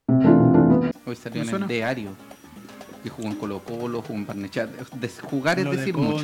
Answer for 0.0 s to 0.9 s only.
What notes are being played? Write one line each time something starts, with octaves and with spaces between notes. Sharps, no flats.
C3
E3 A3 D4 F4
C3
E3 A3 D4 F4
B3